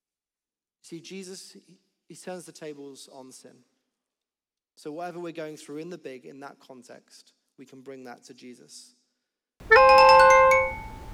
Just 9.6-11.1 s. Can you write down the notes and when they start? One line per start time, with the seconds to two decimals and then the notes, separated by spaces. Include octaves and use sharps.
9.71 A4
9.76 C5 G#5
9.89 G#5
9.98 A5
10.09 A5
10.20 F#6
10.30 C7
10.51 C#7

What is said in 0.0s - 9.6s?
See, Jesus, he turns the tables on sin. So, whatever we're going through in the big, in that context, we can bring that to Jesus.